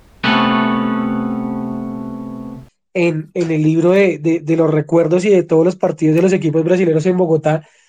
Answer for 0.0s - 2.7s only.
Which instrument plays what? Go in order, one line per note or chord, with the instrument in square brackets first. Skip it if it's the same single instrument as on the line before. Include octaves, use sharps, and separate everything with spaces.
[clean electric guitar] C3 A3 B3 C#4 A4 B4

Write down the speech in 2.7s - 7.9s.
en, en el libro de, de, los recuerdos y de todos los partidos de los equipos brasileños en Bogotá,